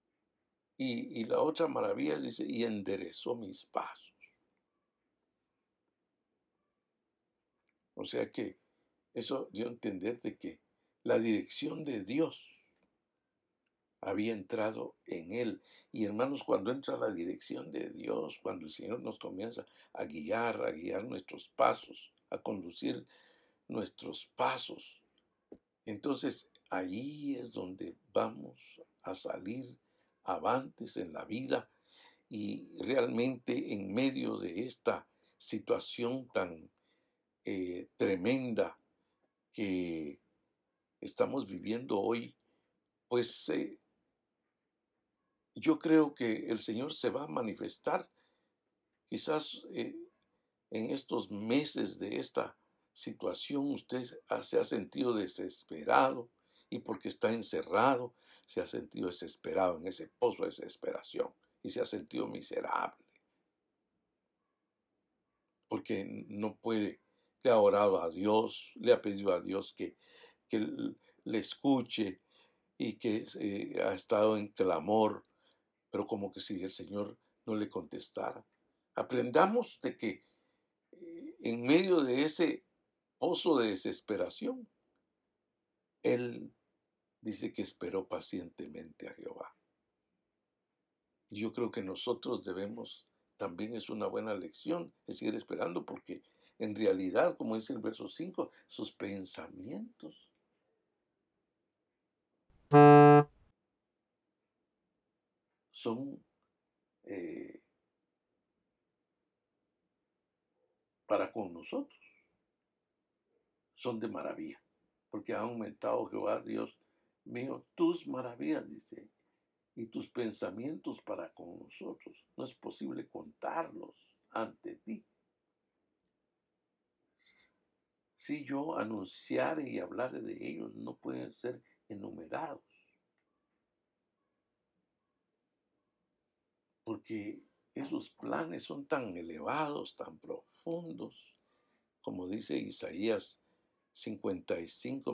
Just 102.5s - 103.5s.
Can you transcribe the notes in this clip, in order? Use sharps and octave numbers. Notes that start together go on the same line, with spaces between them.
D3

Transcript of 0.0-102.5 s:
y, la otra maravilla dice, y enderezó mis pasos. O sea que eso dio a entender de que la dirección de Dios había entrado en él. Y hermanos, cuando entra la dirección de Dios, cuando el Señor nos comienza a guiar, a guiar nuestros pasos, a conducir nuestros pasos, entonces ahí es donde vamos a salir avantes en la vida y realmente en medio de esta situación tan eh, tremenda que estamos viviendo hoy, pues eh, yo creo que el Señor se va a manifestar quizás eh, en estos meses de esta situación. Usted se ha sentido desesperado y porque está encerrado se ha sentido desesperado en ese pozo de desesperación y se ha sentido miserable. Porque no puede, le ha orado a Dios, le ha pedido a Dios que, que le escuche y que eh, ha estado en clamor, pero como que si el Señor no le contestara. Aprendamos de que eh, en medio de ese pozo de desesperación, Él dice que esperó pacientemente a Jehová. Yo creo que nosotros debemos, también es una buena lección, es seguir esperando porque en realidad, como dice el verso 5, sus pensamientos